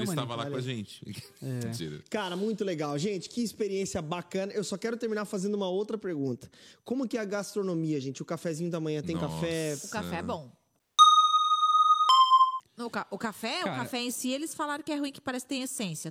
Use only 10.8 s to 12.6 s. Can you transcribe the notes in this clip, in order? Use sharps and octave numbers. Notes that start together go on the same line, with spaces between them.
D#6
C6